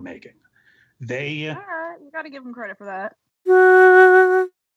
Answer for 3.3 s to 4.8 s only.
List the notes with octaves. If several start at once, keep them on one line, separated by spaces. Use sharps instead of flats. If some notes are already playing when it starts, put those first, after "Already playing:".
F#4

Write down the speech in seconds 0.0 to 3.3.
making. They All right, you got to give them credit for that.